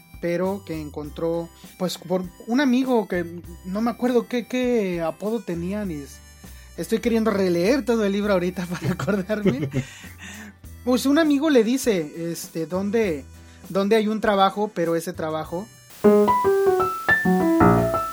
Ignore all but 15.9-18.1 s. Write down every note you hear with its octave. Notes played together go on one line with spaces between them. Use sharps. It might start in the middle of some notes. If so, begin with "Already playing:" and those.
G#3
B5
G4
F#4
E6
A6
F#3
E4
A#1
E5
E6